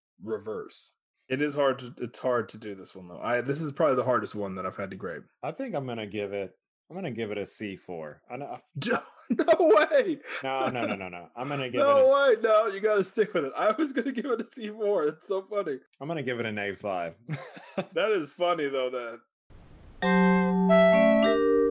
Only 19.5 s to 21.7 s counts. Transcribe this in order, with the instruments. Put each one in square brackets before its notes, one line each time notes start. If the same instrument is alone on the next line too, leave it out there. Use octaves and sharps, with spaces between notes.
[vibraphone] F#3 G4 A5 [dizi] C5
[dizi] E5
[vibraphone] A3 C#4 D5
D4 G4 A#4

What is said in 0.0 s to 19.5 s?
reverse. It is hard to it's hard to do this one though. I this is probably the hardest one that I've had to grade. I think I'm going to give it, I'm going to give it a C4. I know, no way. no, no, no, no, no. I'm going to give no it, No way. No, you got to stick with it. I was going to give it a C four. It's so funny. I'm going to give it an A5. That is funny though that